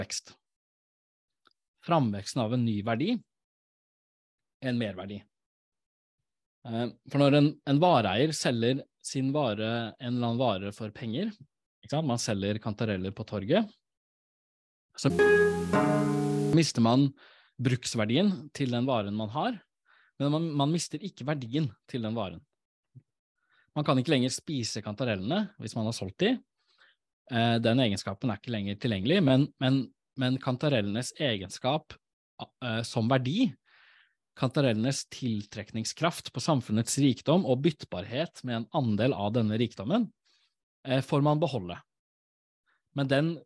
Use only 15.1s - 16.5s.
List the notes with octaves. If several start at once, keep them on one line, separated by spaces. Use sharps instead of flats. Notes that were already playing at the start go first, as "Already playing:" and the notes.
Already playing: F2 F3 G#3
G#4
D3 G#3